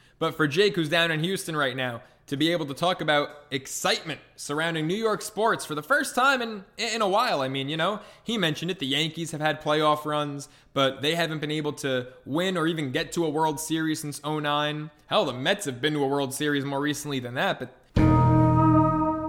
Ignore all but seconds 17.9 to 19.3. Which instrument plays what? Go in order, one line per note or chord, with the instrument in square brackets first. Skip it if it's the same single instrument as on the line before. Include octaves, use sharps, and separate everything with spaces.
[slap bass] E1 F2 A#2 [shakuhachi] D#4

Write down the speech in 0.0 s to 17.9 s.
But for Jake, who's down in Houston right now, to be able to talk about excitement surrounding New York sports for the first time in in a while. I mean, you know, he mentioned it. The Yankees have had playoff runs, but they haven't been able to win or even get to a World Series since 09. Hell, the Mets have been to a World Series more recently than that, but